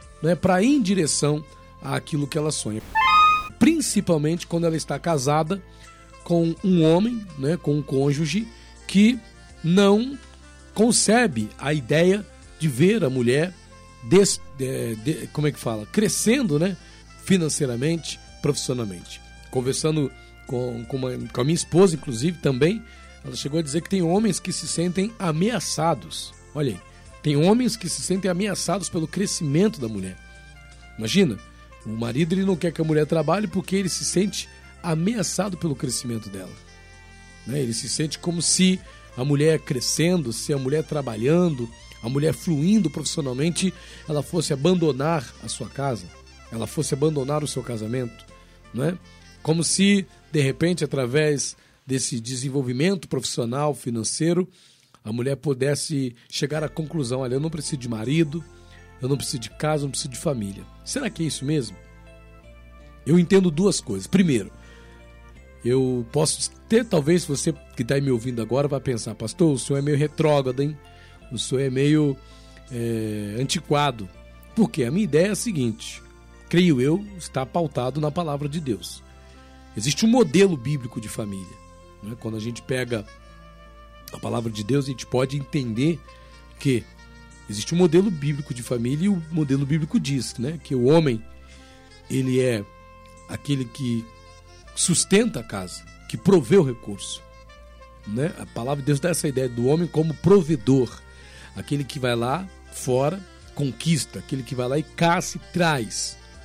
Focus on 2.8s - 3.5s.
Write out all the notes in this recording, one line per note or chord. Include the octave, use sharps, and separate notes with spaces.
A5
C6
D#6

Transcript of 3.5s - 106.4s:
Principalmente quando ela está casada com um homem, né, com um cônjuge que não concebe a ideia de ver a mulher des, de, de, como é que fala? Crescendo, né? Financeiramente, profissionalmente. Conversando com, com, uma, com a minha esposa, inclusive, também, ela chegou a dizer que tem homens que se sentem ameaçados. Olha aí, tem homens que se sentem ameaçados pelo crescimento da mulher. Imagina, o marido ele não quer que a mulher trabalhe porque ele se sente ameaçado pelo crescimento dela. Né? Ele se sente como se a mulher crescendo, se a mulher trabalhando, a mulher fluindo profissionalmente, ela fosse abandonar a sua casa, ela fosse abandonar o seu casamento, não é? Como se, de repente, através desse desenvolvimento profissional, financeiro, a mulher pudesse chegar à conclusão: olha, eu não preciso de marido, eu não preciso de casa, eu não preciso de família. Será que é isso mesmo? Eu entendo duas coisas. Primeiro, eu posso ter, talvez você que está me ouvindo agora vai pensar, pastor, o senhor é meio retrógrado, hein? o senhor é meio é, antiquado. Porque a minha ideia é a seguinte: creio eu, está pautado na palavra de Deus. Existe um modelo bíblico de família. Né? Quando a gente pega a palavra de Deus, a gente pode entender que existe um modelo bíblico de família e o modelo bíblico diz né, que o homem ele é aquele que sustenta a casa, que provê o recurso. Né? A palavra de Deus dá essa ideia do homem como provedor aquele que vai lá fora, conquista, aquele que vai lá e caça e traz.